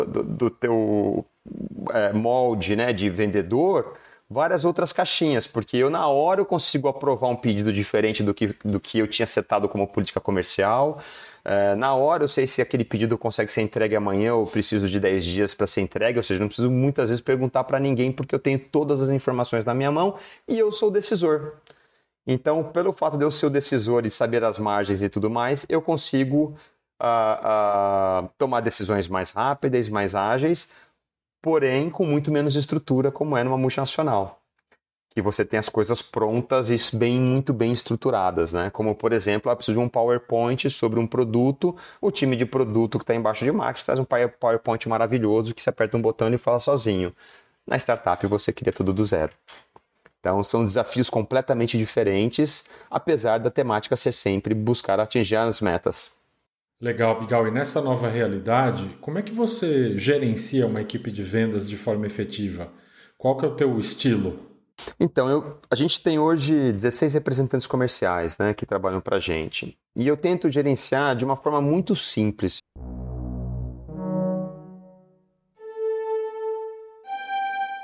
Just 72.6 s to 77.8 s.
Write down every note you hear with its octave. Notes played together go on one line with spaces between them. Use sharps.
B1
D#3 F#3
A4
G5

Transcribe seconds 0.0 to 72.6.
do, do teu é, molde né, de vendedor várias outras caixinhas, porque eu na hora eu consigo aprovar um pedido diferente do que, do que eu tinha setado como política comercial. É, na hora eu sei se aquele pedido consegue ser entregue amanhã ou preciso de 10 dias para ser entregue, ou seja, não preciso muitas vezes perguntar para ninguém porque eu tenho todas as informações na minha mão e eu sou o decisor. Então, pelo fato de eu ser o decisor e saber as margens e tudo mais, eu consigo uh, uh, tomar decisões mais rápidas, mais ágeis, porém com muito menos estrutura, como é numa multinacional. Que você tem as coisas prontas e bem, muito bem estruturadas, né? Como, por exemplo, eu preciso de um PowerPoint sobre um produto, o time de produto que está embaixo de marketing traz um PowerPoint maravilhoso que você aperta um botão e fala sozinho. Na startup você cria tudo do zero. Então são desafios completamente diferentes, apesar da temática ser sempre buscar atingir as metas. Legal, Bigal. E nessa nova realidade, como é que você gerencia uma equipe de vendas de forma efetiva? Qual que é o teu estilo? Então, eu, a gente tem hoje 16 representantes comerciais né, que trabalham para a gente. E eu tento gerenciar de uma forma muito simples.